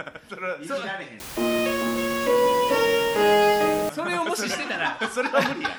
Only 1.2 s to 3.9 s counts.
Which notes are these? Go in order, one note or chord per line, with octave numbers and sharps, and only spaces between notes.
A#2 D#5
C#5
A#2
C#5
C#4 B4
C#4 A#4
G#3 G#4
D#4